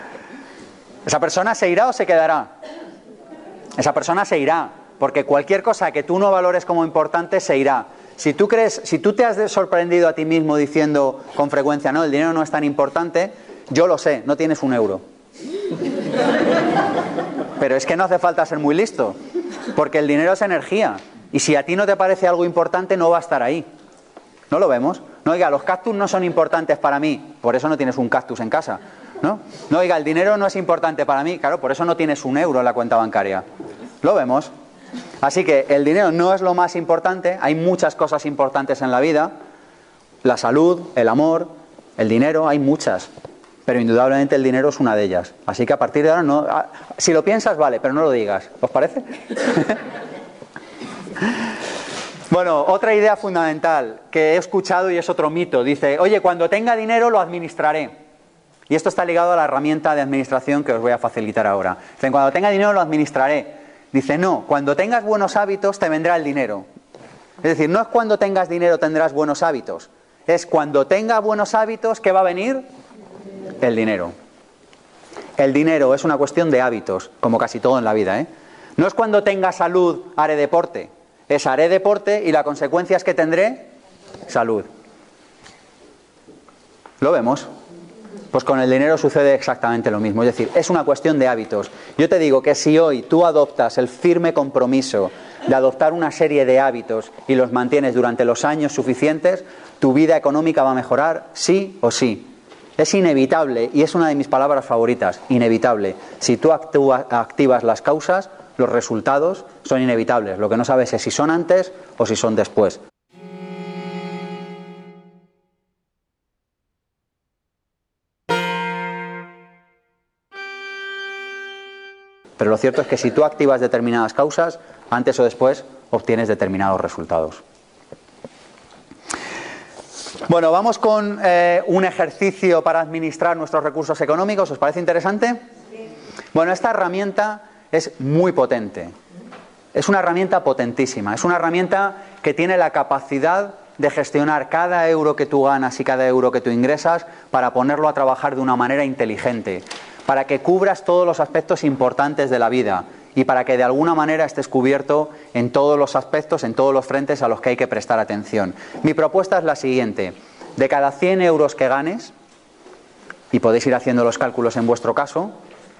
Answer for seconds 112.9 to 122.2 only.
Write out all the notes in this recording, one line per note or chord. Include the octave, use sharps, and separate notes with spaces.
F3 F#3 G#4
F3 A#4
G4 G5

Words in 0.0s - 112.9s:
¿Esa persona se irá o se quedará? Esa persona se irá, porque cualquier cosa que tú no valores como importante se irá. Si tú crees, si tú te has sorprendido a ti mismo diciendo con frecuencia, no, el dinero no es tan importante, yo lo sé, no tienes un euro. Pero es que no hace falta ser muy listo, porque el dinero es energía. Y si a ti no te parece algo importante, no va a estar ahí. ¿No lo vemos? No, oiga, los cactus no son importantes para mí, por eso no tienes un cactus en casa. ¿No? No, oiga, el dinero no es importante para mí. Claro, por eso no tienes un euro en la cuenta bancaria. Lo vemos. Así que el dinero no es lo más importante. Hay muchas cosas importantes en la vida. La salud, el amor, el dinero, hay muchas. Pero indudablemente el dinero es una de ellas. Así que a partir de ahora no. ah, Si lo piensas, vale, pero no lo digas. ¿Os parece? Bueno, otra idea fundamental que he escuchado y es otro mito. Dice, oye, cuando tenga dinero lo administraré. Y esto está ligado a la herramienta de administración que os voy a facilitar ahora. Dicen, cuando tenga dinero lo administraré. Dice, no, cuando tengas buenos hábitos te vendrá el dinero. Es decir, no es cuando tengas dinero tendrás buenos hábitos. Es cuando tenga buenos hábitos que va a venir el dinero. El dinero es una cuestión de hábitos, como casi todo en la vida. ¿eh? No es cuando tenga salud haré deporte. Es haré deporte y la consecuencia es que tendré salud. ¿Lo vemos? Pues con el dinero sucede exactamente lo mismo. Es decir, es una cuestión de hábitos. Yo te digo que si hoy tú adoptas el firme compromiso de adoptar una serie de hábitos y los mantienes durante los años suficientes, tu vida económica va a mejorar sí o sí. Es inevitable, y es una de mis palabras favoritas, inevitable. Si tú actúa- activas las causas, los resultados son inevitables. Lo que no sabes es si son antes o si son después.